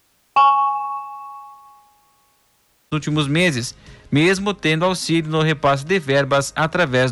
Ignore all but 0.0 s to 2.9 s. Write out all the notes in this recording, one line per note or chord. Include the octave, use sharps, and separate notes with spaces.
G#5 C#6 E7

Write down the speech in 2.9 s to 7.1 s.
últimos meses, mesmo tendo auxílio no repasse de verbas através